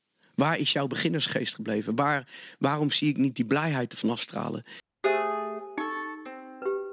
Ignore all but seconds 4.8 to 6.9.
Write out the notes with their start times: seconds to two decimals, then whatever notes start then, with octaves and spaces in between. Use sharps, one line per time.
5.04 A3 G4 G#4 C5
5.78 D#4 A4 C#6
6.25 C4
6.62 G4 B4